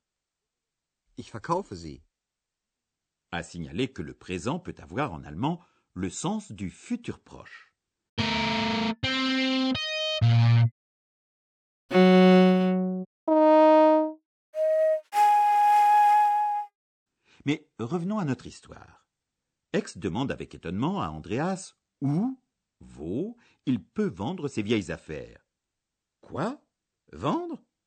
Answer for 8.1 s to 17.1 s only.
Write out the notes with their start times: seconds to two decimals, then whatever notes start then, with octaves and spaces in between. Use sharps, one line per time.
8.19 A3 A#4
9.04 C4
9.75 D#5
10.22 A#2
11.92 F#3
13.29 D#4
14.55 D#5
15.14 G#5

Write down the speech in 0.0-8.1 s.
Ich verkaufe sie. À signaler que le présent peut avoir en allemand le sens du futur proche.